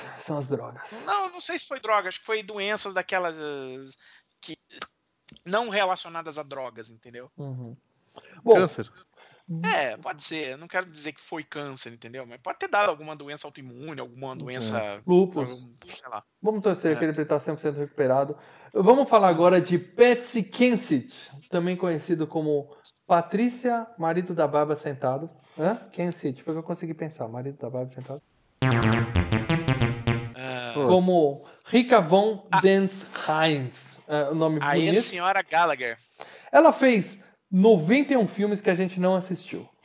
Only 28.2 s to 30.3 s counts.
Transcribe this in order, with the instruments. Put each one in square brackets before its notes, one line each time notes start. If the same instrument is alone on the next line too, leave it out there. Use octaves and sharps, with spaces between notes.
[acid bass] C3
A#2
A2
A#2
F2
A2
E3
C3
A#2
A#2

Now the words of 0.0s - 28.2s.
São as drogas. Não, não sei se foi droga, acho que foi doenças daquelas eh, que não relacionadas a drogas, entendeu? Uhum. Bom, Câncer. É, pode ser. Não quero dizer que foi câncer, entendeu? Mas pode ter dado alguma doença autoimune, alguma doença. lupus. Sei lá. Vamos torcer É. que ele está 100% recuperado. Vamos falar agora de Patsy Kensit, também conhecido como Patrícia, marido da Barba Sentado. Hã? Kensit, foi o que eu consegui pensar, marido da Barba Sentado.